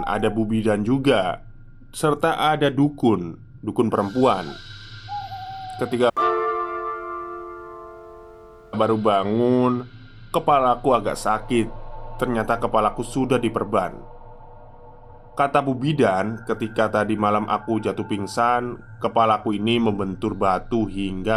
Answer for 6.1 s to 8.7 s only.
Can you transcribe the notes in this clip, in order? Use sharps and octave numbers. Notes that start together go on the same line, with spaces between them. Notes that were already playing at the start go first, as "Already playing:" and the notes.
F4 A4 E5 D6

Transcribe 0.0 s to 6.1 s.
ada Bu Bidan juga, serta ada dukun, dukun perempuan. Ketika